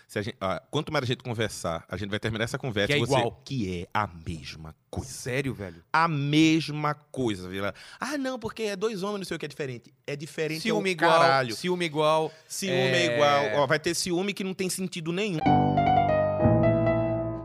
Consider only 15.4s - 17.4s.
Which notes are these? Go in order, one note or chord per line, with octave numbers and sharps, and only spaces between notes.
G5
G1 G2 D3 F#5
F5
F#5
F5
D#5
A#1 A2 E3 D#5
E5
E5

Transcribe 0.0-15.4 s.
Se a gente, ah, quanto mais a gente conversar, a gente vai terminar essa conversa Que é você- igual. que é a mesma coisa. Sério, velho? A mesma coisa, Vila. Ah, não, porque é dois homens, não sei o que é diferente. É diferente Ciúme é igual, caralho. ciúme igual. Ciúme É. é... igual. Ó, vai ter ciúme que não tem sentido nenhum.